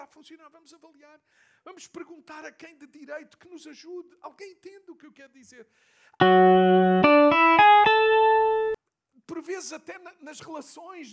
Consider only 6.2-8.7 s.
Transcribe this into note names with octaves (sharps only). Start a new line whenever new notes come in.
F#3 F#4
D4 D5
E4 E5
G#4 G#5
A4 A5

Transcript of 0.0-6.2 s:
a funcionar, vamos avaliar. Vamos perguntar a quem de direito que nos ajude. Alguém entende o que eu quero dizer?